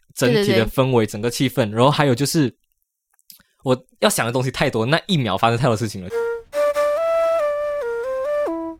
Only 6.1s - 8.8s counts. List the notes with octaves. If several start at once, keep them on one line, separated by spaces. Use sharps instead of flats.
A#4
D5
D5
E5
D5
A#4
C5
D5
E4